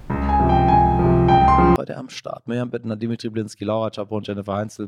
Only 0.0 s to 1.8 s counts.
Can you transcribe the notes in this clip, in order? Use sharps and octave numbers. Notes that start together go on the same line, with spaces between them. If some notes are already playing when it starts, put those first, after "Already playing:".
C#2
G#5
C3 F3
G5
C#2 G#5
C3 F3
C#2 G5
C6
C#3 F3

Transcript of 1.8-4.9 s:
Heute am Start. Mirjam Bettner, Dimitri Blinski, Laura Chapo und Jennifer Heinzel.